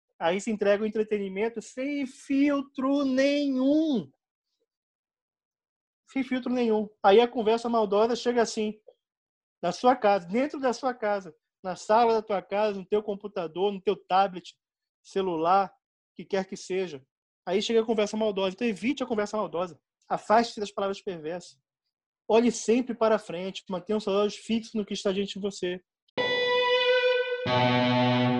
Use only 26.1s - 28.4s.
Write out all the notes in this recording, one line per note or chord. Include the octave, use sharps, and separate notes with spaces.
B4
B2